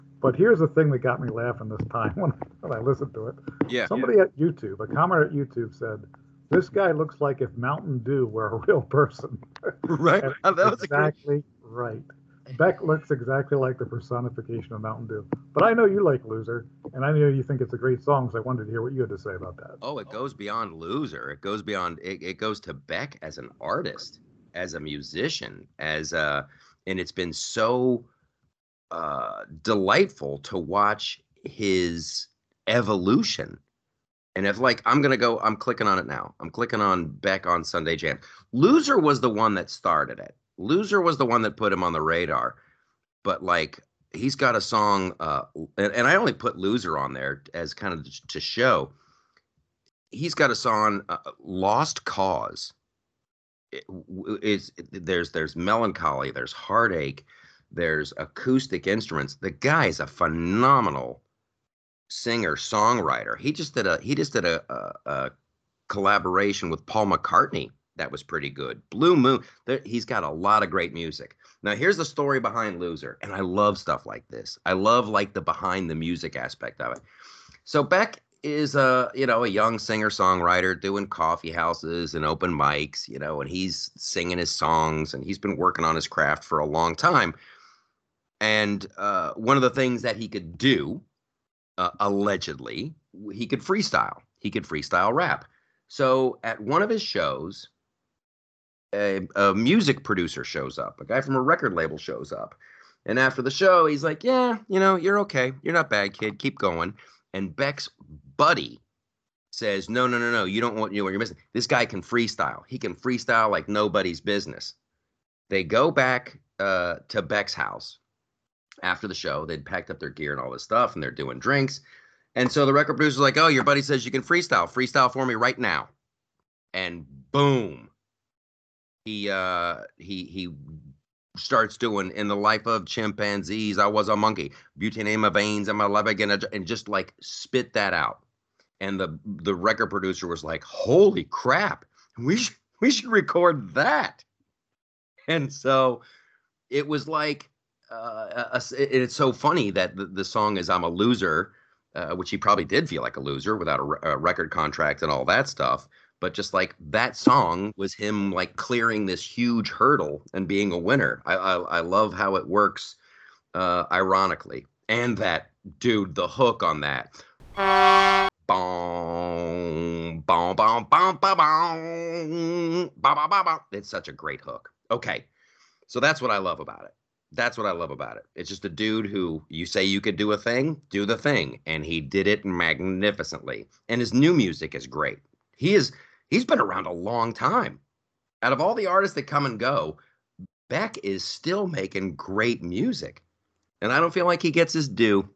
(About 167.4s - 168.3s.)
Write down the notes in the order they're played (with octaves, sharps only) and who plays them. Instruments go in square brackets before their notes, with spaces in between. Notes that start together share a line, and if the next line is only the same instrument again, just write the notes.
[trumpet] G3 [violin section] F#5 C#6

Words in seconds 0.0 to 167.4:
But here's the thing that got me laughing this time when, when I listened to it. Yeah. Somebody at YouTube, a commenter at YouTube said, "This guy looks like if Mountain Dew were a real person." Right. Oh, that was a great. exactly right. Beck looks exactly like the personification of Mountain Dew. But I know you like Loser, and I know you think it's a great song, so I wanted to hear what you had to say about that. Oh, it goes beyond loser. It goes beyond. It, it goes to Beck as an artist, as a musician, as a, and it's been so uh, delightful to watch his evolution. And if like I'm gonna go, I'm clicking on it now. I'm clicking on Beck on Sunday Jam. Loser was the one that started it. Loser was the one that put him on the radar. But like he's got a song, uh, and, and I only put Loser on there as kind of to show he's got a song uh, lost cause is there's there's melancholy there's heartache there's acoustic instruments the guy's a phenomenal singer songwriter. He just did a he just did a, a, a collaboration with paul mccartney that was pretty good. Blue moon there, he's got a lot of great music. Now here's the story behind loser and i love stuff like this. I love like the behind the music aspect of it. So beck is a you know a young singer songwriter doing coffee houses and open mics you know and he's singing his songs and he's been working on his craft for a long time. And uh, one of the things that he could do uh, allegedly he could freestyle he could freestyle rap so at one of his shows a, a music producer shows up a guy from a record label shows up and after the show he's like yeah you know you're okay you're not bad kid keep going and Beck's buddy says, "No, no, no, no. You don't want you know what you're missing. This guy can freestyle. He can freestyle like nobody's business." They go back uh, to Beck's house after the show. They'd packed up their gear and all this stuff, and they're doing drinks. And so the record producer's like, "Oh, your buddy says you can freestyle. Freestyle for me right now." And boom, he uh, he he starts doing in the life of chimpanzees i was a monkey butane in my veins and my life again and just like spit that out and the the record producer was like holy crap we should we should record that and so it was like uh, it's so funny that the, the song is i'm a loser uh, which he probably did feel like a loser without a, a record contract and all that stuff but just like that song was him like clearing this huge hurdle and being a winner. I I, I love how it works, uh, ironically, and that dude, the hook on that,